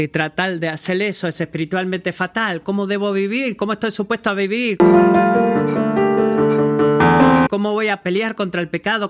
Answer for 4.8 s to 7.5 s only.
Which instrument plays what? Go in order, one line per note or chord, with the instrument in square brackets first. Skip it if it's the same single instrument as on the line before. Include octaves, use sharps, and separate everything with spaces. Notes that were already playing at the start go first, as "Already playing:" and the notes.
Already playing: [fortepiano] F3 [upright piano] G3 A3
[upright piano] F4
F4
A#3
D3
A3
G4
A3
D3
D3
D3
E2
C4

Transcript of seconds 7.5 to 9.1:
¿Cómo voy a pelear contra el pecado?